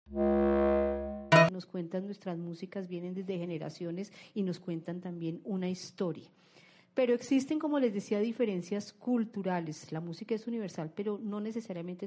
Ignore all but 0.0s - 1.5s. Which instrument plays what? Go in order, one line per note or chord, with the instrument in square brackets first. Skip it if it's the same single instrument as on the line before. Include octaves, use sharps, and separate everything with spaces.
[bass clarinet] C#2
[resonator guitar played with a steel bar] E3 D#5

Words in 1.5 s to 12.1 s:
nos cuentan nuestras músicas vienen desde generaciones y nos cuentan también una historia. Pero existen, como les decía, diferencias culturales. La música es universal, pero no necesariamente